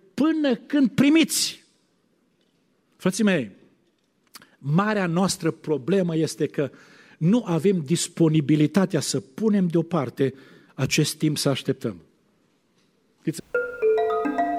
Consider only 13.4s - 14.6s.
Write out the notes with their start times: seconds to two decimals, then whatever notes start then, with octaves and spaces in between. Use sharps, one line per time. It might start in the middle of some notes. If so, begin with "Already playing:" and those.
13.54 B4
13.82 A4
13.98 F5
14.10 D#6
14.25 D4
14.38 F5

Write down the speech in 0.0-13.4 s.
până când primiți. Frații mei, Marea noastră problemă este că nu avem disponibilitatea să punem deoparte acest timp să așteptăm. Știți,